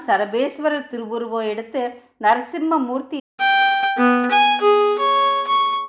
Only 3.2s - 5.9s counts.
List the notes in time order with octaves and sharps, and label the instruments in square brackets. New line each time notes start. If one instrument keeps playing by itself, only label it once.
[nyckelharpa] G5
B3
G#5
G#4
C#5
C#6